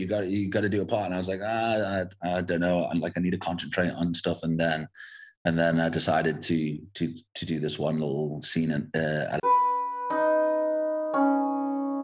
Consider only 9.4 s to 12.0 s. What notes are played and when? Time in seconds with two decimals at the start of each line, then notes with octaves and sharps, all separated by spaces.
9.43 B4
10.10 D#4
11.14 C#4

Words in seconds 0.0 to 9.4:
You got you got to do a part. And I was like, ah, I, I don't know. I'm like, I need to concentrate on stuff, and then and then I decided to to to do this one little scene at, uh, at